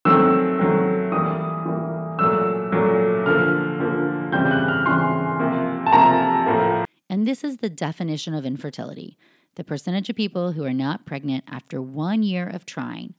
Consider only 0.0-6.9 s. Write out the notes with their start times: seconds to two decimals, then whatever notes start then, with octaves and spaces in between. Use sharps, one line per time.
0.05 D#3 F#3 A3 C4 E6
0.59 D#3 F#3 A3 C4
1.12 E3 G3 A#3 D#6
1.66 E3 G3 A#3
2.19 A#2 F#3 A3 E6
2.72 A#2 F#3 A3
3.26 D3 F3 A#3 F6
3.79 D3 F3 A#3
4.32 C#3 E3 G3 C4 G6
4.51 F#6
4.68 F6
4.86 C#3 E3 G3 C4 C6
5.39 C3 F3 A#3
5.86 A5
5.93 C3 F3 A#3 A#5
6.46 A2 F3 A#3